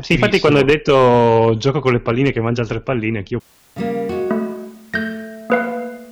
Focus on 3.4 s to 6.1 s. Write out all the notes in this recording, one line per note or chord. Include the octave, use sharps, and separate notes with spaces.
C#3 G3 A#3
G#3 F#4
A3
A3 G6 A#6
A#3 B4 F5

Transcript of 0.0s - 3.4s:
Sì, infatti quando hai detto gioco con le palline che mangia altre palline, anch'io ho